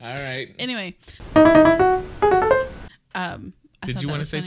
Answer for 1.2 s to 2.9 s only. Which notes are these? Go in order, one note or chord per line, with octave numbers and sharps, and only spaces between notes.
D#4
E4
D#4
E4
F#4
G#4
F#4
A4
C5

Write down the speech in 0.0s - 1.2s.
All right. Anyway,